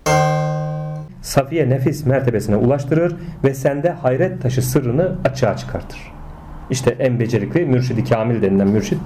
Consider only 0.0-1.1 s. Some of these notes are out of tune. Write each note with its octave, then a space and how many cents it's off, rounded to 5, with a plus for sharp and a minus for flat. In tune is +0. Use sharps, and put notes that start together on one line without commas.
D#3 -30 C5 +10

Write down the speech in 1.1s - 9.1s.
safiye nefis mertebesine ulaştırır ve sende hayret taşı sırrını açığa çıkartır. İşte en becerikli mürşidi kamil denilen mürşit